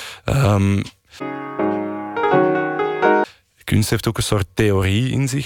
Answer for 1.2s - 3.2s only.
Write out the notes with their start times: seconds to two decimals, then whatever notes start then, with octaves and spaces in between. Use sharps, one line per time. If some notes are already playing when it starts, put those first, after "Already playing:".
Already playing: C#3 F#3 D#4 G#4
1.58 G#2 F#3 D#4
2.16 A#4
2.23 G#4
2.31 D#3 F#3 C#4 F#4
2.55 F#4
2.79 G#4
3.02 G#3 D#4 F#4 A#4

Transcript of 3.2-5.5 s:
kunst heeft ook een soort theorie in zich.